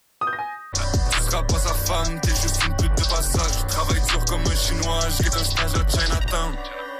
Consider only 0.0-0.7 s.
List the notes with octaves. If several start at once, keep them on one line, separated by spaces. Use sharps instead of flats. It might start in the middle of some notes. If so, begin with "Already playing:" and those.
D#6
G6
A#6
G#5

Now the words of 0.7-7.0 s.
Tu seras pas sa femme, t'es juste une pute de passage. Travaille dur comme un chinois, je guette un stage à Chinatown.